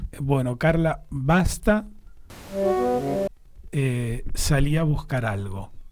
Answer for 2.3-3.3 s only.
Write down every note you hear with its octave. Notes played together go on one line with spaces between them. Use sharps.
G3
F#4
B3
C#3
G3